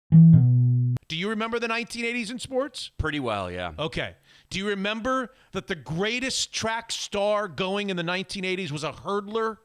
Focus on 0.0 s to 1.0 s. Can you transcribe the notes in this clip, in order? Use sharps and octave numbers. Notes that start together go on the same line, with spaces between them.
E3
B2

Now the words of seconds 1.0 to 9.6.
Do you remember the 1980s in sports? Pretty well, yeah. Okay. Do you remember that the greatest track star going in the 1980s was a hurdler?